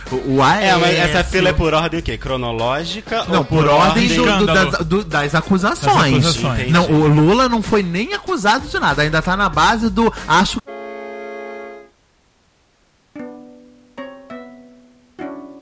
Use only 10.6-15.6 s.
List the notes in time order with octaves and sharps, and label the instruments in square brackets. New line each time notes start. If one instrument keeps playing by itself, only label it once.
[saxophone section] A3 C#4 F4 G#4
[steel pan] B3 D4
C4 C#5 A#5
B3 E5
C#4 D4 E4 F#4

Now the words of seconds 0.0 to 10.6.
O, o É, mas essa fila é por ordem o quê? Cronológica? Não, ou por ordem do- do- das, do- das acusações. Das acusações. Não, o Lula não foi nem acusado de nada, ainda tá na base do acho